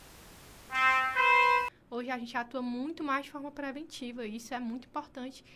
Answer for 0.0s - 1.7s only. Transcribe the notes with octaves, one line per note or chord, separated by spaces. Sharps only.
C4
B4 C5